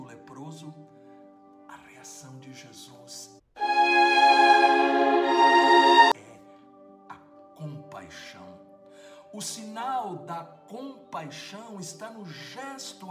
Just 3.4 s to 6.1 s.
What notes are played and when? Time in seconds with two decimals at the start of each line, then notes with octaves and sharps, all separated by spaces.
3.61 C#4 F4 G#4 G#5
5.26 A#5